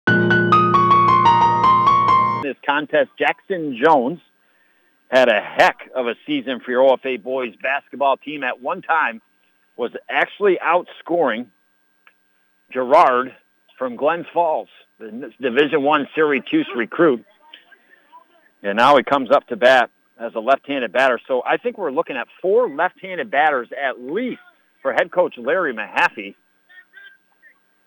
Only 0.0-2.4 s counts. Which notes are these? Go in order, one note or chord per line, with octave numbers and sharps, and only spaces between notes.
A#2 F3 G#3 F#6
F#6
D#6
C#6
C#6
C6
A#5
A#5
C6
C#6
C6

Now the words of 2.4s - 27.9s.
this contest, Jackson Jones had a heck of a season for your OFA boys basketball team. At one time was actually outscoring Girard from Glens Falls, the Division One Syracuse recruit. And now he comes up to bat as a left-handed batter. So I think we're looking at four left-handed batters at least for head coach Larry Mahaffey.